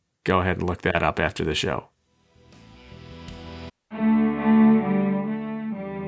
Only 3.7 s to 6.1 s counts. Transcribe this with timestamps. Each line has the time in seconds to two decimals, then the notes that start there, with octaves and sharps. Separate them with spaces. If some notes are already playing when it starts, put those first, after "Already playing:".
3.93 D2 D3 A3
4.38 A3
4.83 G3
5.28 A3
5.74 E2 D3 G3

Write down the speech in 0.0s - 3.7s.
Go ahead and look that up after the show.